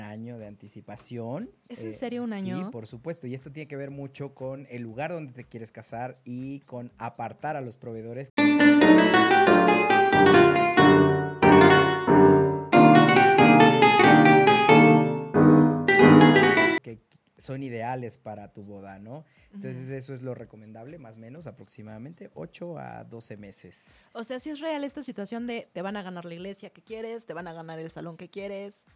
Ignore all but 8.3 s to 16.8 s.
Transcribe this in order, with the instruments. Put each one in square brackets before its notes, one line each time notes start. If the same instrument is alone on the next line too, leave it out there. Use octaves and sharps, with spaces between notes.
[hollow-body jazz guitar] D4
D4
[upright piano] F#3 A3 D4 [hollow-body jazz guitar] D#4
[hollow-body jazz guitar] E4
F#4
G4
[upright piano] F#3 A3 D4 [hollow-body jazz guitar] F4
[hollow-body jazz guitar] G#4
G4
[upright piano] F#2 D3 G3 [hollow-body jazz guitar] G4
[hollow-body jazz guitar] F#4
F4
F4
[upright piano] F#2 D3 G3 [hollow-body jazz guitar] F#4
[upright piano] F#2 D3 G3 [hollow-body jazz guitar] G4
[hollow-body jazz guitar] F#4
F4
F#4
[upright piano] F#2 D3 G3
[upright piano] C3 D#3 G3 A#3 D4 [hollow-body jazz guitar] F4
[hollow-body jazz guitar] F#4
F#4
G4
[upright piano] C3 D#3 G3 A#3 D4 [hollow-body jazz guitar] G#4
[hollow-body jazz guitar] A4
G#4
F#4
[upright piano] C3 D#3 G3 A#3 D4 [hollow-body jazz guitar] G4
[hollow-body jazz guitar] G4
G#4
[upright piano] C3 D#3 G3 A#3 D4 [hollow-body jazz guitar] A4
[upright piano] G2 D#3 G#3 B3
[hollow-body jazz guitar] G4
[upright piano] G2 D#3 G#3 B3 [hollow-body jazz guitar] G#4
[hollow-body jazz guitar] G#4
G4
F#4
E4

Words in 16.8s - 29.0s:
que son ideales para tu boda, ¿no? Entonces eso es lo recomendable, más o menos, aproximadamente 8 a 12 meses. O sea, si es real esta situación de te van a ganar la iglesia que quieres, te van a ganar el salón que quieres.